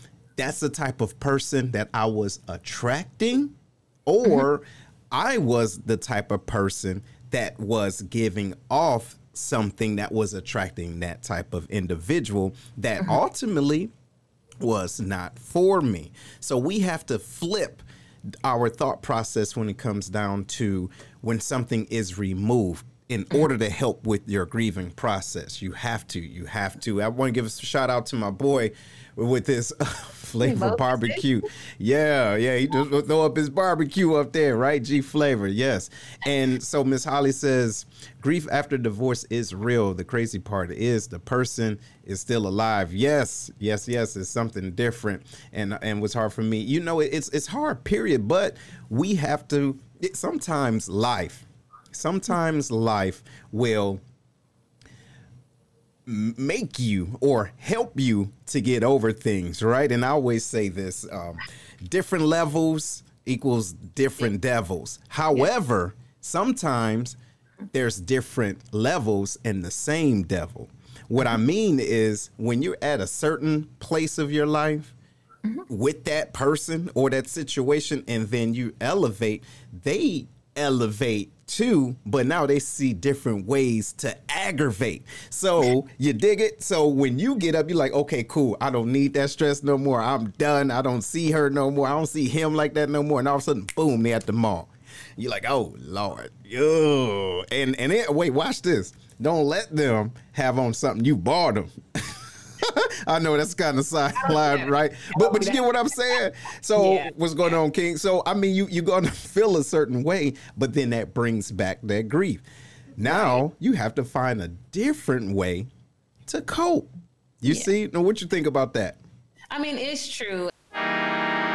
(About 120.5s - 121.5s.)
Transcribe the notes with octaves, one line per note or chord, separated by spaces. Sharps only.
E3 G3 A#3 D#4 G#4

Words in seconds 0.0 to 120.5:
that's the type of person that I was attracting or mm-hmm. I was the type of person that was giving off something that was attracting that type of individual that mm-hmm. ultimately was not for me. So we have to flip our thought process when it comes down to when something is removed in order to help with your grieving process. You have to, you have to. I want to give a shout out to my boy with this flavor barbecue. Yeah, yeah, he just throw up his barbecue up there, right? G flavor, yes. And so Miss Holly says, grief after divorce is real. The crazy part is the person is still alive. Yes, yes, yes. It's something different, and and was hard for me, you know, it's it's hard. Period. But we have to. It, sometimes life, sometimes life will make you or help you to get over things, right? And I always say this um, different levels equals different devils. However, sometimes there's different levels in the same devil. What I mean is when you're at a certain place of your life, mm-hmm. with that person or that situation and then you elevate they elevate too, but now they see different ways to aggravate. So you dig it? So when you get up, you're like, okay, cool. I don't need that stress no more. I'm done. I don't see her no more. I don't see him like that no more. And all of a sudden, boom, they at the mall. You're like, oh Lord, yo, and and it, wait, watch this. Don't let them have on something you bought them. I know that's kind of sideline, oh, right? Oh, but but you get what I'm saying. So yeah. what's going on, King? So I mean, you you're gonna feel a certain way, but then that brings back that grief. Now right. you have to find a different way to cope. You yeah. see? Now what you think about that? I mean, it's true.